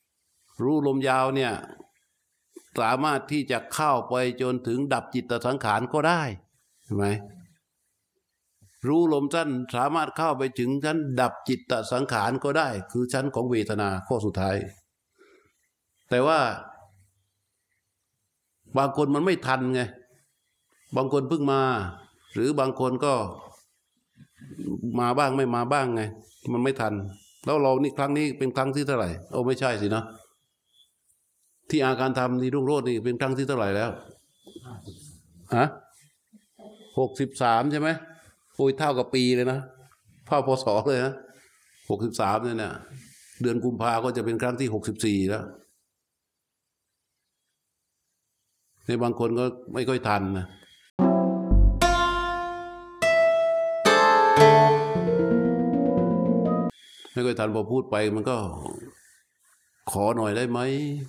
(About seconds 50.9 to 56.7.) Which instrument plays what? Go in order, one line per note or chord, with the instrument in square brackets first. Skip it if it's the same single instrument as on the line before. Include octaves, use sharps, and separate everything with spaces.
[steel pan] F#3 C4 E4
[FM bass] G1
[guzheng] F4
E5
D4 G#4 A4 C5
D3 A3
[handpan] F3
A#4
E4
A#3
B3
B3
C#4
B4
F3
A3
A#3
D#5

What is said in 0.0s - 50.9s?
รู้ลมยาวเนี่ยสามารถที่จะเข้าไปจนถึงดับจิตสังขารก็ได้ใช่ไหมรู้ลมสั้นสามารถเข้าไปถึงชั้นดับจิตตสังขารก็ได้ คือชั้นของเวทนาข้อสุดท้ายแต่ว่าบางคนมันไม่ทันไงบางคนเพิ่งมาหรือบางคนก็มาบ้างไม่มาบ้างไงมันไม่ทันแล้วเรานี่ครั้งนี้เป็นครั้งที่เท่าไหร่โอ้ไม่ใช่สินะที่อาการทำนี่รุ่งโรจน์นี่เป็นครั้งที่เท่าไหร่แล้วฮะหกสิบสามใช่ไหมโอ้ยเท่ากับปีเลยนะพ่อพศเลยนะหกสิบสามเนี่ยเดือนกุมภาก็จะเป็นครั้งที่หกสิบสี่แล้วในบางคนก็ไม่ค่อยทันนะ